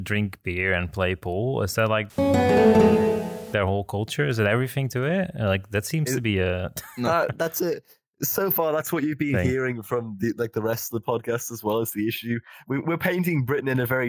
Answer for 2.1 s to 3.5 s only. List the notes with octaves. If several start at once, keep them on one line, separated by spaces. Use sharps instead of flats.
C#4
B3
G#3
A3
A3
G#3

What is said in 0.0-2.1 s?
drink beer and play pool? Is that like